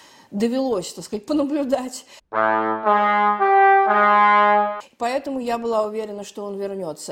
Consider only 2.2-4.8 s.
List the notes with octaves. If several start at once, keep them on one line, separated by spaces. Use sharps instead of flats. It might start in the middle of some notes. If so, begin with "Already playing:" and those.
A2
G#3
G4
G#3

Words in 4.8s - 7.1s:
поэтому я была уверена, что он вернется.